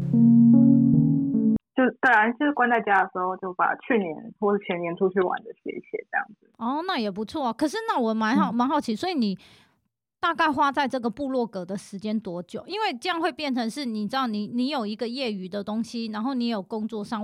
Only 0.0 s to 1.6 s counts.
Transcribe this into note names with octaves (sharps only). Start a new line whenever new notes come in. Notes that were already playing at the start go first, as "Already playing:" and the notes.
Already playing: C#3 F3
A#3
C#4
D#3
A3